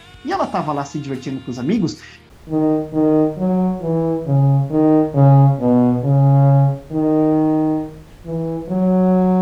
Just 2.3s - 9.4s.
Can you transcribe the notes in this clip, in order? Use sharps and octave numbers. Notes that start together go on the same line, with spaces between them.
D#3
D#3
F#3
E3
C#3
D#3
C#3
B2
C#3
D#3
E3
F#3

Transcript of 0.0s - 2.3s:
E ela tava lá se divertindo com os amigos.